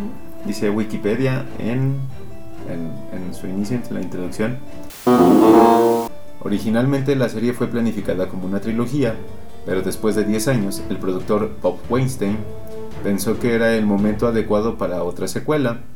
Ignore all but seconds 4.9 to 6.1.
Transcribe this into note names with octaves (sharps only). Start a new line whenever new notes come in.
B2
F2
G#2
A2
A#2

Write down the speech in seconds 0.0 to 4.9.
Dice Wikipedia en, en, en su inicio, en la introducción.